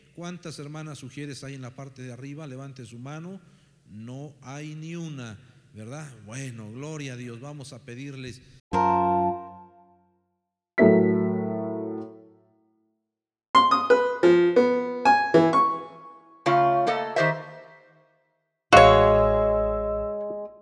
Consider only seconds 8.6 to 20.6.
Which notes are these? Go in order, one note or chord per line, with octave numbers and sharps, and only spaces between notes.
F#2 F4 A#4 C5 A5
A2 F#3 A4 A#4 E5 B6
C6
D#6
B4
F3
B3
G#5
E3
C#6
C#3 A3 C#4 F4
A3 A#3 A4 D#5
D#3 G4 C5 D#5 E5
A1 G#3 F#4 C#5 D#5 F5 E6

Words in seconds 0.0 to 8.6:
¿Cuántas hermanas sugieres hay en la parte de arriba? Levante su mano. No hay ni una. ¿verdad? Bueno, gloria a Dios, vamos a pedirles